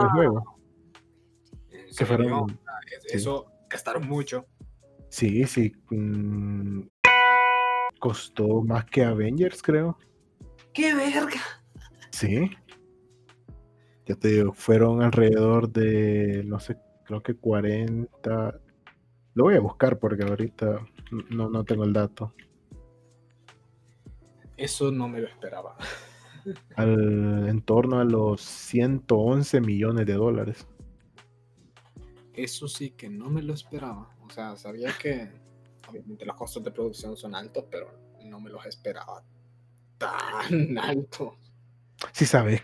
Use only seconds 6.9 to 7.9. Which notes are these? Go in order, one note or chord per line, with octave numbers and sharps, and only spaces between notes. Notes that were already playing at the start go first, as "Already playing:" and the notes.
B4 F#5